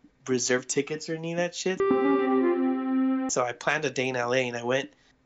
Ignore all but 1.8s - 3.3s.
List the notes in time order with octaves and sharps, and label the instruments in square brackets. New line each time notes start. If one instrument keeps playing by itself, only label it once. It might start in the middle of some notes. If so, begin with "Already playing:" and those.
Already playing: [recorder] G4
[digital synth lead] C4
C#4
C4
[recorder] G4
F4